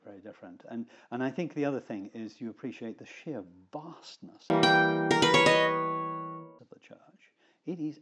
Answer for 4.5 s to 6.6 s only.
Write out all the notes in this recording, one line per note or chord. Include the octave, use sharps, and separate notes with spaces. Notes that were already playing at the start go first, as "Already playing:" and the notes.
Already playing: E3 G3 A#3
G5
A#4
B4
C#5
D#5